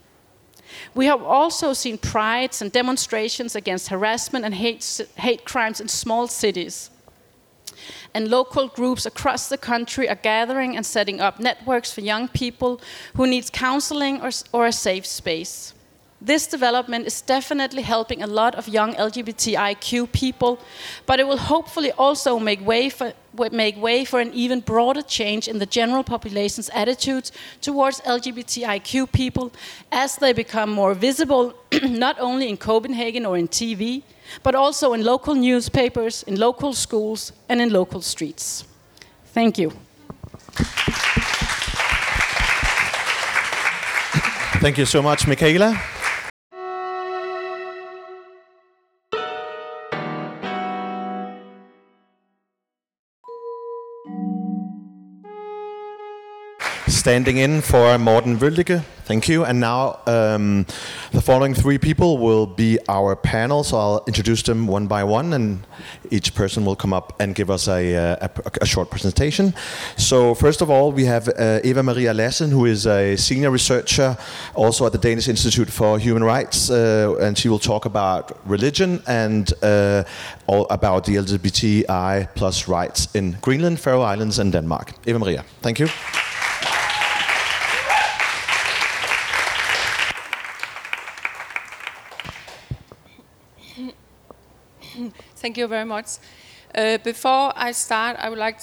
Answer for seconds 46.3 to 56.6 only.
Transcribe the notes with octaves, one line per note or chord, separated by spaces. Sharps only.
F#4 E5
A4 A#4 D#5 F#5
D#3 F3 G3 G#3 A#3 B3
G3 B3 D#4 E4 F#4
A#4 B5
F#3 G#3 D4
G#4
G#4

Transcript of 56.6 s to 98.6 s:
standing in for Morten Wøldike. Thank you. And now um, the following three people will be our panel. So I'll introduce them one by one, and each person will come up and give us a, uh, a, a short presentation. So first of all, we have uh, Eva Maria Lassen, who is a senior researcher also at the Danish Institute for Human Rights, uh, and she will talk about religion and uh, all about the LGBTI plus rights in Greenland, Faroe Islands, and Denmark. Eva Maria, thank you. Thank you very much. Uh, before I start, I would like